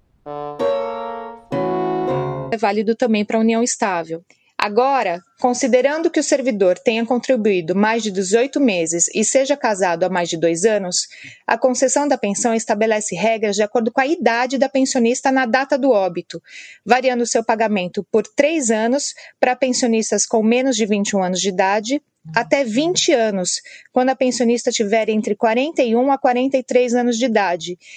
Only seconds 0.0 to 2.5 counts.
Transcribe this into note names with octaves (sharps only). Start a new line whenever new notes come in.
D3
A#3 A4 A#4 C#5
E3 A3 C#4 F#4
D2 C#3 C5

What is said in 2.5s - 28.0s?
é válido também para a união estável. Agora, considerando que o servidor tenha contribuído mais de 18 meses e seja casado há mais de dois anos, a concessão da pensão estabelece regras de acordo com a idade da pensionista na data do óbito, variando seu pagamento por três anos para pensionistas com menos de 21 anos de idade até 20 anos, quando a pensionista tiver entre 41 a 43 anos de idade.